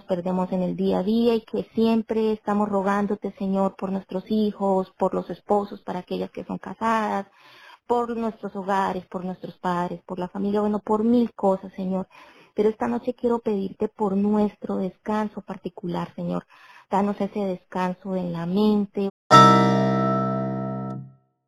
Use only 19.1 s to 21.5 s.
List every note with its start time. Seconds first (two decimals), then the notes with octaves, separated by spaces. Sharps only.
19.31 C2 D#4 E4 E5 A#5 D6